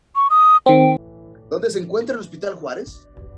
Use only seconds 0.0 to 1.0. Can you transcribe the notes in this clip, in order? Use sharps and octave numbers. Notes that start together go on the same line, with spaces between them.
C#6
D#6
D#3 C4 G5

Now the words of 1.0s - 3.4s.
¿Dónde se encuentra el Hospital Juárez?